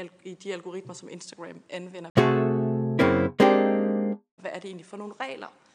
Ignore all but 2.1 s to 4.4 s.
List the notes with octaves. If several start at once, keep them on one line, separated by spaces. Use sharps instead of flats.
C3 A3 F#4 G#4 A4
F#2 C#3 A#3 C4 E4
G#3 A#3 C4 D4 D#4 G4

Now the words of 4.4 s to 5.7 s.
Hvad er det egentlig for nogle regler?